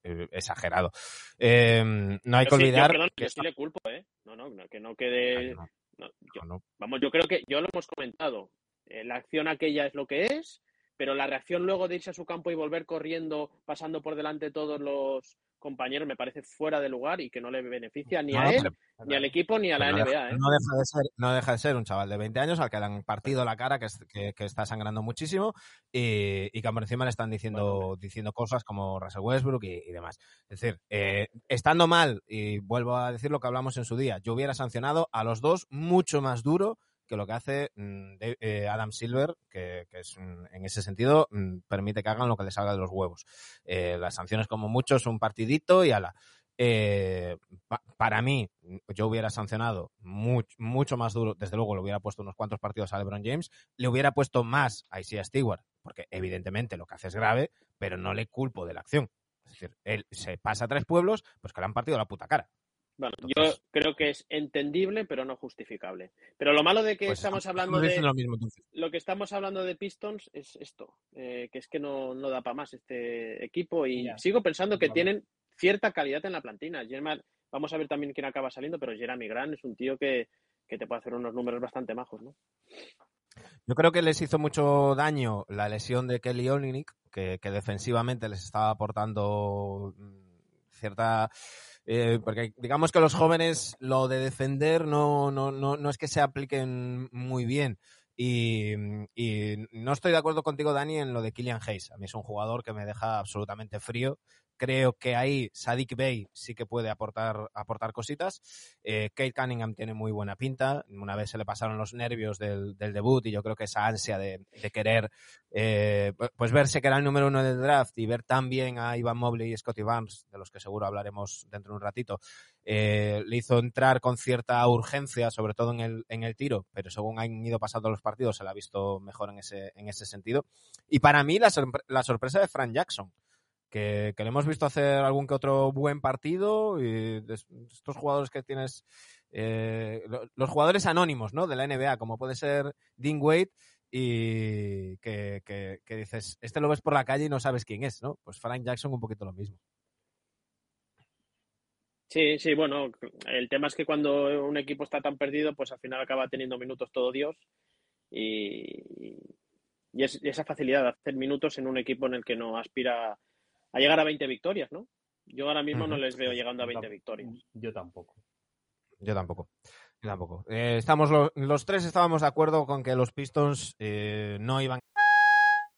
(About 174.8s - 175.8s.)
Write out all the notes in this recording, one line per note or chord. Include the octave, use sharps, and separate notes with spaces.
G#5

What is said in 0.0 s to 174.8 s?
eh, exagerado. Eh, no hay que yo, olvidar perdón, que yo sí le culpo, ¿eh? No, no, no, que no quede... no, no, yo- no, no. vamos, yo creo que yo lo hemos comentado. Eh, la acción aquella es lo que es, pero la reacción luego de irse a su campo y volver corriendo, pasando por delante de todos los compañeros, me parece fuera de lugar y que no le beneficia ni No, a él, pero- ni al equipo, ni a la no, NBA, deja, ¿eh? no deja de ser, no deja de ser un chaval de 20 años al que le han partido la cara, que, es- que, que está sangrando muchísimo y, y que por encima le están diciendo, diciendo cosas como Russell Westbrook y, y demás. Es decir, eh, estando mal, y vuelvo a decir lo que hablamos en su día, yo hubiera sancionado a los dos mucho más duro que lo que hace mm, eh, Adam Silver, que, es en ese sentido mm, permite que hagan lo que les salga de los huevos. Eh, las sanciones como mucho son un partidito y ala. Eh, pa- para mí, yo hubiera sancionado much- mucho más duro, desde luego le hubiera puesto unos cuantos partidos a LeBron James, le hubiera puesto más a Isaiah Stewart, porque evidentemente lo que hace es grave, pero no le culpo de la acción. Es decir, él se pasa a tres pueblos, pues que le han partido la puta cara. Bueno, Entonces- yo creo que es entendible, pero no justificable. Pero lo malo de que Pues estamos hablando de lo mismo entonces. lo que estamos hablando de Pistons es esto, eh, que es que no, no da para más este equipo y Ya. sigo pensando que Vale. tienen cierta calidad en la plantilla. Jeremy- vamos a ver también quién acaba saliendo, pero Jeremy Grant es un tío que, que te puede hacer unos números bastante majos, ¿no? Yo creo que les hizo mucho daño la lesión de Kelly Olynyk, que, que defensivamente les estaba aportando mm, cierta... eh, porque digamos que los jóvenes lo de defender no, no, no, no es que se apliquen muy bien. Y, y no estoy de acuerdo contigo, Dani, en lo de Killian Hayes. A mí es un jugador que me deja absolutamente frío. Creo que ahí Sadik Bey sí que puede aportar, aportar cositas. Eh, Kate Cunningham tiene muy buena pinta. Una vez se le pasaron los nervios del, del debut y yo creo que esa ansia de, de querer eh, pues verse que era el número uno del draft y ver también a Ivan Mobley y Scotty Barnes, de los que seguro hablaremos dentro de un ratito, eh, le hizo entrar con cierta urgencia, sobre todo en el, en el tiro, pero según han ido pasando los partidos se la ha visto mejor en ese, en ese sentido. Y para mí la, sorpre- la sorpresa de Frank Jackson, que, que le hemos visto hacer algún que otro buen partido y estos jugadores que tienes, eh, lo- los jugadores anónimos, ¿no? De la NBA, como puede ser Dean Wade y que, que, dices, este lo ves por la calle y no sabes quién es, ¿no? Pues Frank Jackson un poquito lo mismo. Sí, sí, bueno, el tema es que cuando un equipo está tan perdido, pues al final acaba teniendo minutos todo Dios y, y esa facilidad de hacer minutos en un equipo en el que no aspira a llegar a 20 victorias, ¿no? Yo ahora mismo no les veo llegando a 20 victorias. Yo tampoco. Yo tampoco. Yo tampoco. Eh, estamos lo- los tres estábamos de acuerdo con que los Pistons eh, no iban